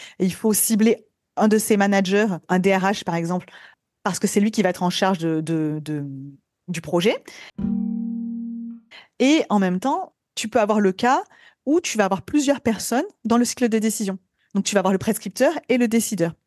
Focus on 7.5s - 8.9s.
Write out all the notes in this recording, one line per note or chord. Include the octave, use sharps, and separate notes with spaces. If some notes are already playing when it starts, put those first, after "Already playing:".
G3 A#3